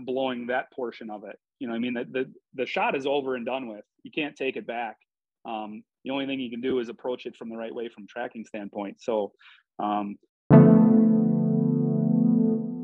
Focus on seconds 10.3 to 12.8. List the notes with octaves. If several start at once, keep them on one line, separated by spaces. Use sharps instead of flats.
D3 F3 A3 B3